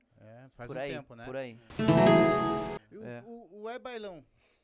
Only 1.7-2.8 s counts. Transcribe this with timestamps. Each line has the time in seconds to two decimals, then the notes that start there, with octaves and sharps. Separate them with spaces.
1.79 A3
1.88 E3
1.97 F#3
2.06 G#4